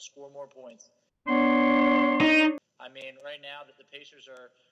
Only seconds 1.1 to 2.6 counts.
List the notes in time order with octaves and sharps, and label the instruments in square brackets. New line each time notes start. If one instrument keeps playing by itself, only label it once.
[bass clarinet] B3 [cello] D4 C#5 [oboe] C6
[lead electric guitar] D#4